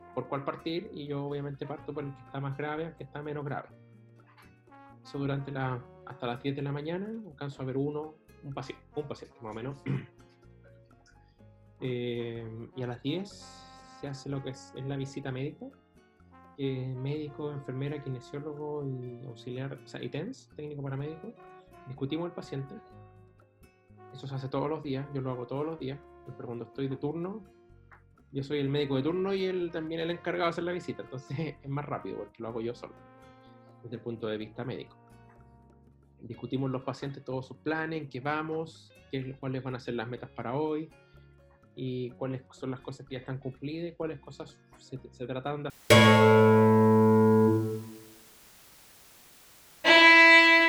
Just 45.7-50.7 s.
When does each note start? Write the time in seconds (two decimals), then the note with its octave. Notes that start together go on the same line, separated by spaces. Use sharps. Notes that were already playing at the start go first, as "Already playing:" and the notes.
45.90 A2 C#5
49.85 E4